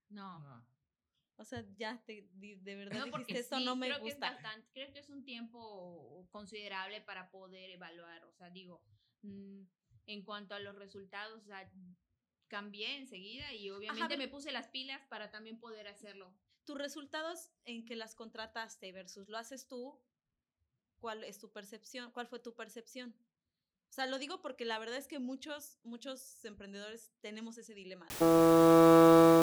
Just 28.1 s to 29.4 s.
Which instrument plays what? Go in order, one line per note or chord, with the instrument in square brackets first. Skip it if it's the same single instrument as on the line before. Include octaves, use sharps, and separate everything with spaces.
[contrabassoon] E3